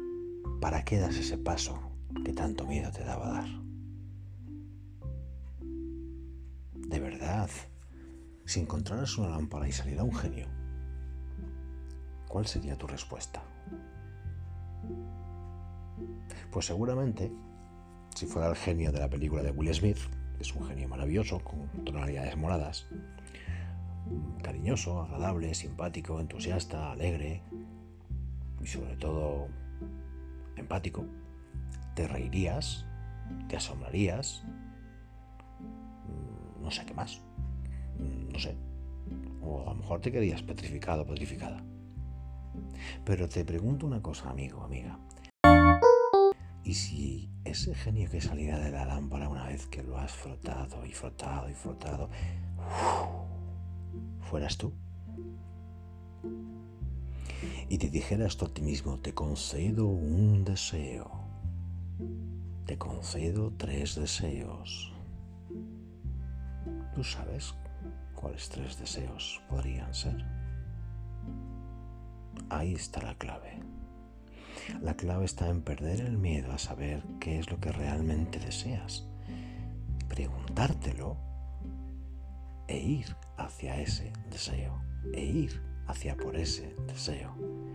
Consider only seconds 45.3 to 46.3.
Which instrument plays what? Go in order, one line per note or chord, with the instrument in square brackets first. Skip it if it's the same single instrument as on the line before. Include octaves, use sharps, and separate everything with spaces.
[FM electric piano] E2 D4 F5 C#6 A6 C#7
A#4 B4
G4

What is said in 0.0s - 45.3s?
para qué das ese paso que tanto miedo te daba dar. De verdad, si encontraras una lámpara y saliera un genio, ¿cuál sería tu respuesta? Pues seguramente, si fuera el genio de la película de Will Smith, es un genio maravilloso, con tonalidades moradas, cariñoso, agradable, simpático, entusiasta, alegre y sobre todo empático, te reirías, te asombrarías, no sé qué más, no sé, o a lo mejor te quedarías petrificado, petrificada. Pero te pregunto una cosa, amigo, amiga.